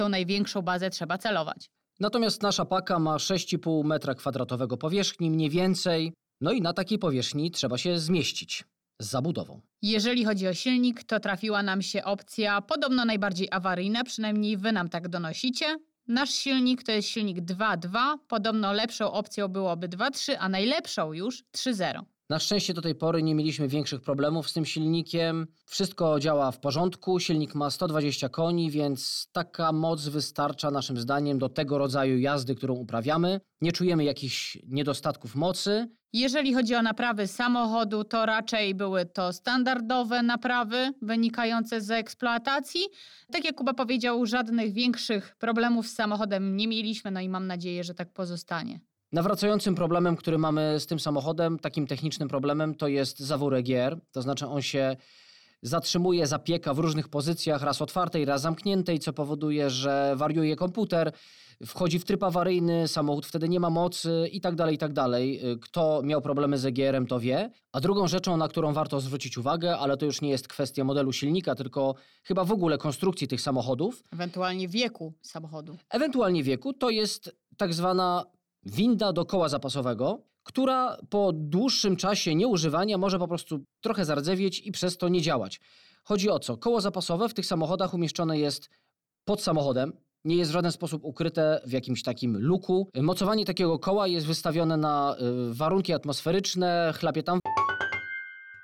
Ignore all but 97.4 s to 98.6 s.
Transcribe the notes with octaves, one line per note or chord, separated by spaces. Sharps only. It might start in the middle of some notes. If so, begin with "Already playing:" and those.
A5
C#6
F#6
G6
C7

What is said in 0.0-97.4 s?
tą największą bazę trzeba celować. Natomiast nasza paka ma 6,5 metra kwadratowego powierzchni, mniej więcej. No i na takiej powierzchni trzeba się zmieścić z zabudową. Jeżeli chodzi o silnik, to trafiła nam się opcja podobno najbardziej awaryjna, przynajmniej wy nam tak donosicie. Nasz silnik to jest silnik 2.2, podobno lepszą opcją byłoby 2.3, a najlepszą już 3.0. Na szczęście do tej pory nie mieliśmy większych problemów z tym silnikiem. Wszystko działa w porządku. Silnik ma 120 koni, więc taka moc wystarcza naszym zdaniem do tego rodzaju jazdy, którą uprawiamy. Nie czujemy jakichś niedostatków mocy. Jeżeli chodzi o naprawy samochodu, to raczej były to standardowe naprawy wynikające z eksploatacji. Tak jak Kuba powiedział, żadnych większych problemów z samochodem nie mieliśmy, no i mam nadzieję, że tak pozostanie. Nawracającym problemem, który mamy z tym samochodem, takim technicznym problemem, to jest zawór EGR. To znaczy on się zatrzymuje, zapieka w różnych pozycjach, raz otwartej, raz zamkniętej, co powoduje, że wariuje komputer, wchodzi w tryb awaryjny, samochód wtedy nie ma mocy i tak dalej, i tak dalej. Kto miał problemy z EGR-em, to wie. A drugą rzeczą, na którą warto zwrócić uwagę, ale to już nie jest kwestia modelu silnika, tylko chyba w ogóle konstrukcji tych samochodów. Ewentualnie wieku samochodu. Ewentualnie wieku, to jest tak zwana winda do koła zapasowego, która po dłuższym czasie nieużywania może po prostu trochę zardzewieć i przez to nie działać. Chodzi o co? Koło zapasowe w tych samochodach umieszczone jest pod samochodem, nie jest w żaden sposób ukryte w jakimś takim luku. Mocowanie takiego koła jest wystawione na y, warunki atmosferyczne, chlapie tam